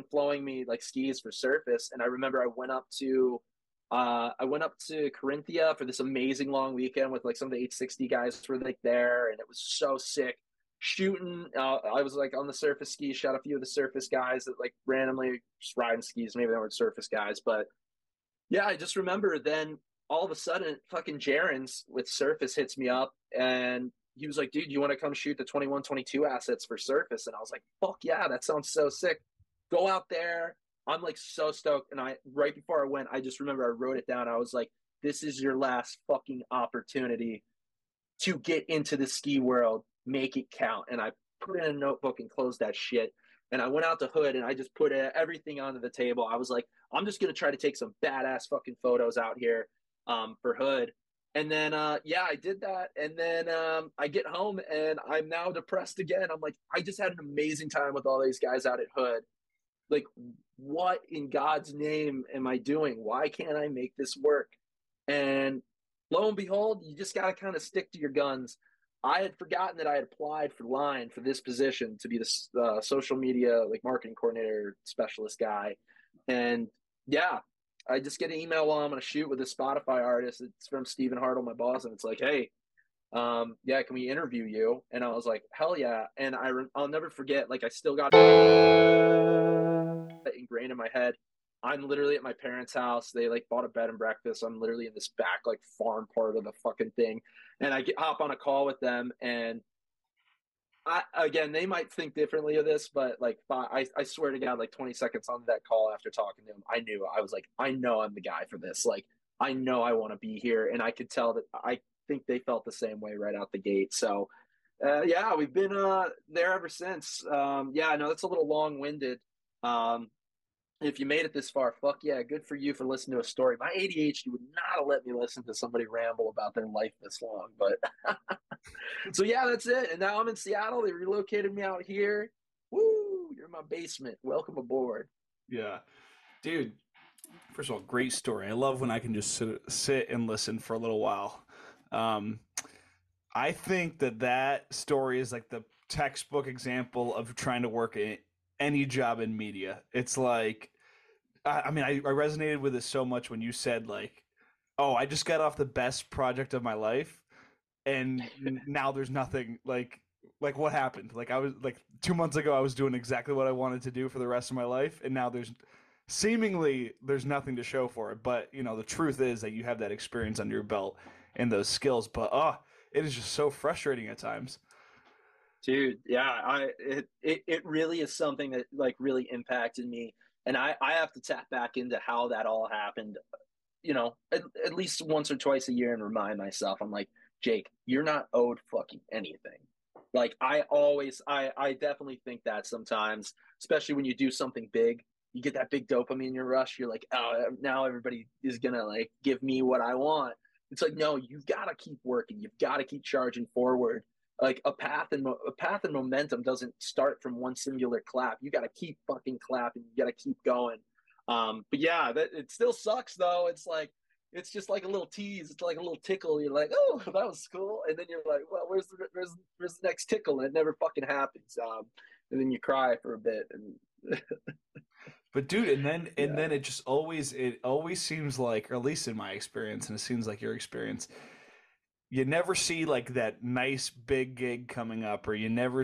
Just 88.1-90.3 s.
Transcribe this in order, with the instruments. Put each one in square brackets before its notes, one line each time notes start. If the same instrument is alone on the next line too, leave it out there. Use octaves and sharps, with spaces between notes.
[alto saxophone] E3 [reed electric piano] A4 C5 [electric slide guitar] F#5 G#5